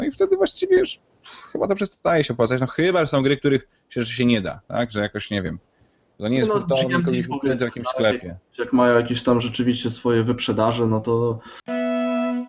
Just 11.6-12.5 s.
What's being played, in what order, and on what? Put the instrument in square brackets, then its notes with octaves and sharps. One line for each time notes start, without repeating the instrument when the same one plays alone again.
[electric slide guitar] B3 [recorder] E5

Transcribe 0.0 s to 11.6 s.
No i wtedy właściwie już chyba to przestaje się opłacać, no chyba, że są gry, których się, że się nie da, tak, że jakoś nie wiem. To nie jest No, hurtownia, tylko w jakimś sklepie. Jak mają jakieś tam rzeczywiście swoje wyprzedaże, no to